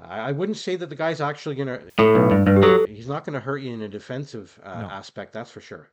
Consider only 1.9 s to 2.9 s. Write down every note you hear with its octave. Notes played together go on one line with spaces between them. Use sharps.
A2 A4
B1 B4
G2
G2 B4
G4
F#3 A4